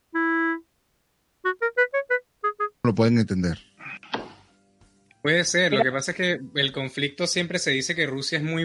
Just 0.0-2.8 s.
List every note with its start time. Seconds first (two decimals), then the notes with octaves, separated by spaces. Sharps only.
0.15 E4
1.45 F#4
1.62 A#4
1.78 B4
1.94 C#5
2.10 B4
2.44 G#4
2.60 G#4